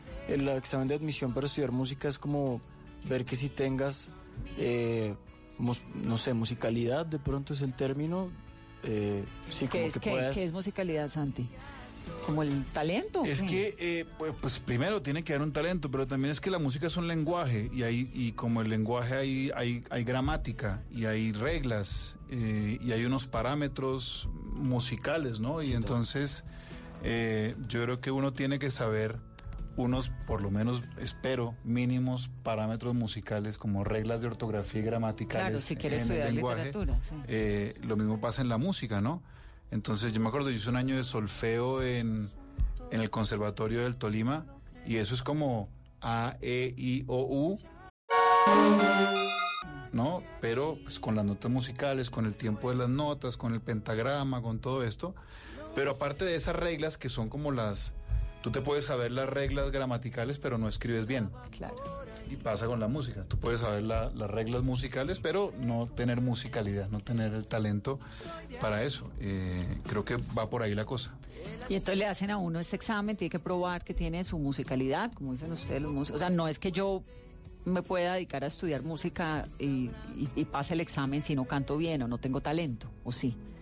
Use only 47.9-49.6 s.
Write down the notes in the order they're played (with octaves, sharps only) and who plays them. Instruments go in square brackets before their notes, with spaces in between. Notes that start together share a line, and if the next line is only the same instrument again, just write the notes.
[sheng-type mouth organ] A#4 C#5 [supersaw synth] F#5
[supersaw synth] G#3 D4
[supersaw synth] G3 [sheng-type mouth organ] F5
[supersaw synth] D#6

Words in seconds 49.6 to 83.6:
¿no? Pero pues, con las notas musicales, con el tiempo de las notas, con el pentagrama, con todo esto. Pero aparte de esas reglas que son como las... Tú te puedes saber las reglas gramaticales, pero no escribes bien. Claro. Y pasa con la música. Tú puedes saber la- las reglas musicales, pero no tener musicalidad, no tener el talento para eso. Eh, creo que va por ahí la cosa. Y entonces le hacen a uno este examen, tiene que probar que tiene su musicalidad, como dicen ustedes los músicos. O sea, no es que yo me pueda dedicar a estudiar música y, y- y pase el examen si no canto bien o no tengo talento, ¿o sí?